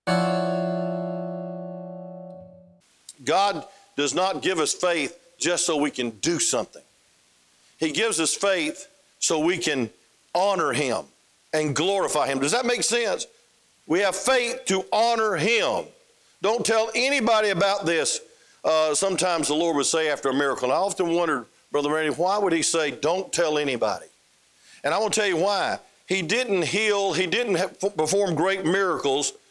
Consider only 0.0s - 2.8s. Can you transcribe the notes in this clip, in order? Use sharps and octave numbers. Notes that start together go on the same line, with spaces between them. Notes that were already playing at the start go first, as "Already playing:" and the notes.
F3 E4 C#5 D5 F#5